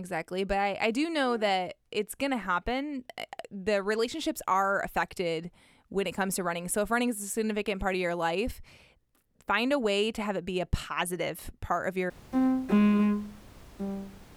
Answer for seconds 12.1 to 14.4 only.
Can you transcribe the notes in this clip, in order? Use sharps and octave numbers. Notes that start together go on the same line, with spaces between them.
C4
G#3
G3